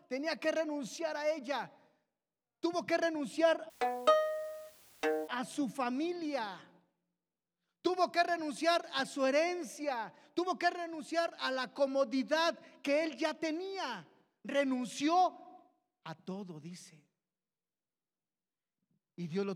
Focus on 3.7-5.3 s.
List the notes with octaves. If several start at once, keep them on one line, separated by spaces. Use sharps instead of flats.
B3
D#5
D#3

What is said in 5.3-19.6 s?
a su familia. Tuvo que renunciar a su herencia. Tuvo que renunciar a la comodidad que él ya tenía. Renunció a todo, dice. Y Dios lo